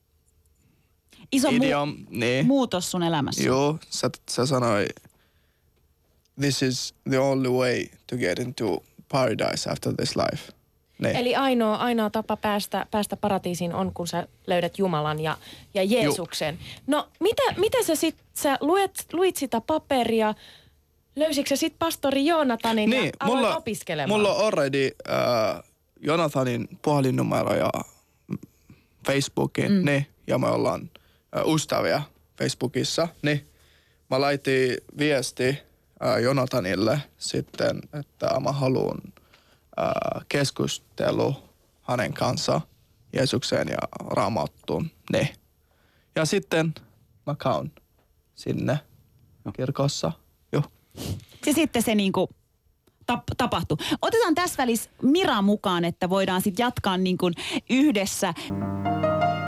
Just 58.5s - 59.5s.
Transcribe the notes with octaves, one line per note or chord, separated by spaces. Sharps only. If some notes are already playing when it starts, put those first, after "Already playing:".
Already playing: G2 D#3
G2
D#3 F5
D#5
D#3
F5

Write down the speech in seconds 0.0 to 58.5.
Iso mu- idiom, niin. muutos sun elämässä. Joo, se, se sanoi, this is the only way to get into paradise after this life. Niin. Eli ainoa, ainoa tapa päästä, päästä paratiisiin on, kun sä löydät Jumalan ja, ja Jeesuksen. No, mitä, mitä sä sit, sä luet, luit sitä paperia, löysitkö sä sit pastori Joonatanin ja aloit mulla, opiskelemaan? mulla on already äh, Jonathanin puhelinnumero ja Facebookin, mm. niin, ja me ollaan äh, ystäviä Facebookissa, niin mä laitin viesti Jonathanille sitten, että mä haluan keskustelu hänen kanssa Jeesuksen ja Raamattuun, niin. Ja sitten mä käyn sinne kirkossa, joo. Ja sitten se niinku tap, tapahtui. Otetaan tässä välissä Mira mukaan, että voidaan sitten jatkaa niinku yhdessä.